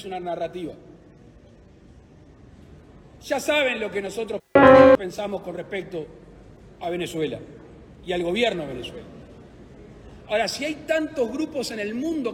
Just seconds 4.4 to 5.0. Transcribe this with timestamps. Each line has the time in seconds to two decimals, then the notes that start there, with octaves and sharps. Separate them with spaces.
4.55 C#4
4.63 C4